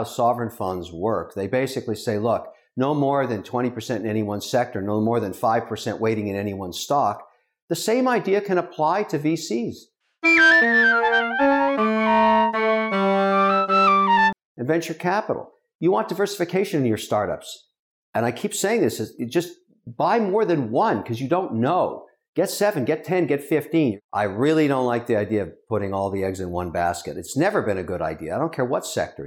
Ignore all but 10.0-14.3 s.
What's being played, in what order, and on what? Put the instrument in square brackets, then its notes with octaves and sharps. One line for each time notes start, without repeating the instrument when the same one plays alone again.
[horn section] E4 [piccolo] D7
[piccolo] G6
A6
[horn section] A#3 [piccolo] A#6
[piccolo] A6
G6
F6
A5
G5
F5
G5
[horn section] C#4 [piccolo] A5
[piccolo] A5
A#5
C#6
[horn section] A3 [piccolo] D6
[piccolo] C#6
A#5
[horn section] A3 [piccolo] C#6
[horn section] G3
[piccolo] D6
E6
[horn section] G3 [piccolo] E6
[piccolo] D6
A#5
A5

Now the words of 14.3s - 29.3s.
and venture capital. You want diversification in your startups. And I keep saying this is just buy more than one because you don't know. Get seven, get 10, get 15. I really don't like the idea of putting all the eggs in one basket. It's never been a good idea. I don't care what sector